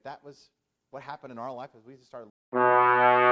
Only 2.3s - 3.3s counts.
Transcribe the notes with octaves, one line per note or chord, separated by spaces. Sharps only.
B2